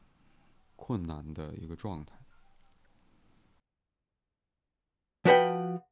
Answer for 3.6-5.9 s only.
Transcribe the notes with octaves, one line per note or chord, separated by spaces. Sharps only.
F3 F#4 B4 F#5 G5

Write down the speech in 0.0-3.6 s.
困难的一个状态。